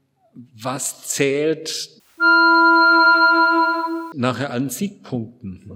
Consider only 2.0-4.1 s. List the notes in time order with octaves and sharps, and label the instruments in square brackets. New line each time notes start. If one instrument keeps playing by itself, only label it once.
[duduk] E4 [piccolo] F6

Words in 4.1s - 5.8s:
nachher an Siegpunkten?